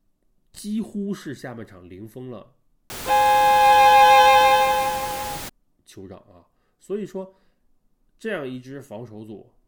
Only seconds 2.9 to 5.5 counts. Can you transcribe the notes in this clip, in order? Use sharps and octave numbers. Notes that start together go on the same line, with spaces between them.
C5 G#5